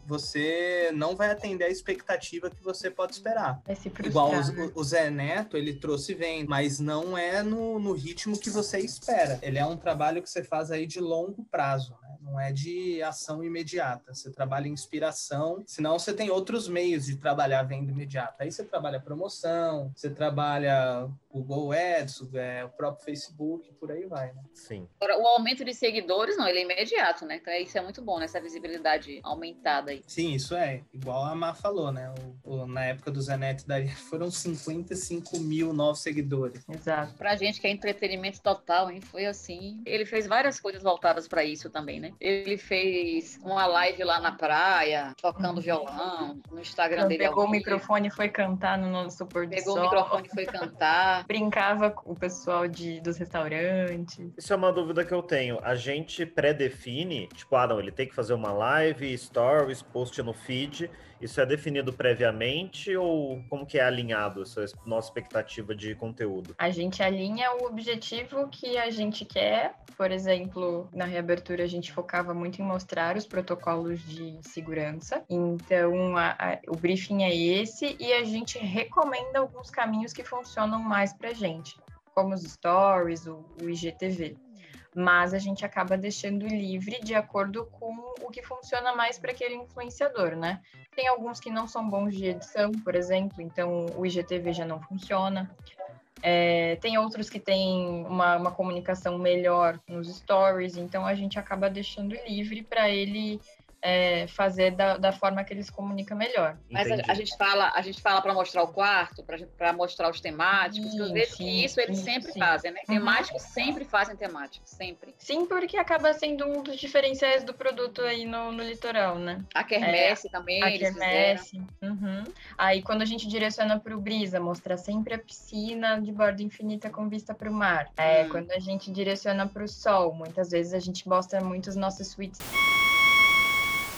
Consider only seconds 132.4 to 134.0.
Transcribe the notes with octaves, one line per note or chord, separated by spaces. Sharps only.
C#6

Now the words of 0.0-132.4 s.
você não vai atender a expectativa que você pode esperar. Igual o, o, Zé Neto, ele trouxe vem, mas não é no, no ritmo que você espera. Ele é um trabalho que você faz aí de longo prazo, né? não é de ação imediata. Você trabalha inspiração, senão você tem outros meios de trabalhar venda imediata. Aí você trabalha promoção, você trabalha Google Ads, é, o próprio Facebook, por aí vai, né? Sim. Agora, o aumento de seguidores, não, ele é imediato, né? Então isso é muito bom, né? Essa visibilidade aumentada aí. Sim, isso é. Igual a Má falou, né? O, o, na época do Zanetti daí foram 55 mil novos seguidores. Exato. Pra gente que é entretenimento total, hein? Foi assim. Ele fez várias coisas voltadas para isso também, né? Ele fez uma live lá na praia, tocando uhum. violão, no Instagram dele. Pegou o microfone e foi cantar no nosso pôr do Pegou sol. o microfone e foi cantar. Brincava com o pessoal de, dos restaurantes. Isso é uma dúvida que eu tenho. A gente pré-define, tipo, ah, não, ele tem que fazer uma live, stories, post no feed Isso é definido previamente ou como que é alinhado essa nossa expectativa de conteúdo? A gente alinha o objetivo que a gente quer. Por exemplo, na reabertura a gente focava muito em mostrar os protocolos de segurança. Então, a, a, o briefing é esse e a gente recomenda alguns caminhos que funcionam mais para gente, como os stories, o, o IGTV mas a gente acaba deixando livre de acordo com o que funciona mais para aquele influenciador, né? Tem alguns que não são bons de edição, por exemplo, então o IGTV já não funciona. É, tem outros que têm uma, uma comunicação melhor nos stories, então a gente acaba deixando livre para ele é, fazer da, da, forma que eles comunicam melhor. Mas a, a, gente fala, a gente fala para mostrar o quarto, para mostrar os temáticos. Sim, eu vejo sim, que isso eles sim, sempre fazem, né? Uhum. Temáticos sempre fazem temáticos, sempre. Sim, porque acaba sendo um dos diferenciais do produto aí no, no litoral, né? A quermesse é, também. A quermesse. Uhum. Aí quando a gente direciona para o Brisa, mostrar sempre a piscina de borda infinita com vista para o mar. É, hum. Quando a gente direciona para o sol, muitas vezes a gente mostra muitas nossas suítes